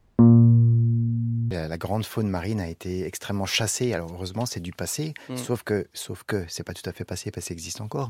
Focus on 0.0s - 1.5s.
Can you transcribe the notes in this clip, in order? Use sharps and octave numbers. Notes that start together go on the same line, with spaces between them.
A#2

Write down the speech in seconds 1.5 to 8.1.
La, grande faune marine a été extrêmement chassée. Alors heureusement, c'est du passé. Mm. Sauf que, sauf que, c'est pas tout à fait passé parce que ça existe encore.